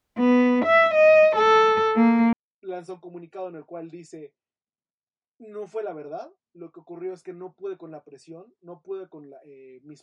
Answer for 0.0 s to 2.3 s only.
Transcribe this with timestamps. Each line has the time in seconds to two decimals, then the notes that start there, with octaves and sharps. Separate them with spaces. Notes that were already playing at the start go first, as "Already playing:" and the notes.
0.18 B3
0.65 E5
0.94 D#5
1.36 A4
1.96 A#3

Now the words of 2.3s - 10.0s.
lanzó un comunicado en el cual dice no fue la verdad. Lo que ocurrió es que no pude con la presión, no pude con la, eh,